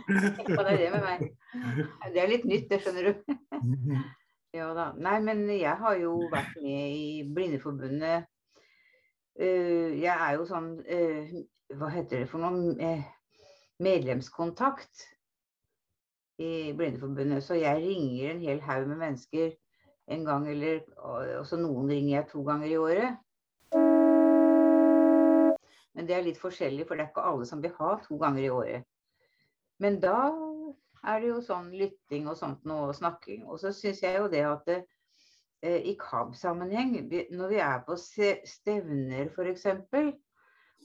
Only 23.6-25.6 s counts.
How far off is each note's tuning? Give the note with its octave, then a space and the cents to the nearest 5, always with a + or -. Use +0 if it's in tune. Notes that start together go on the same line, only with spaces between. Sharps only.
C#4 +10 E4 -40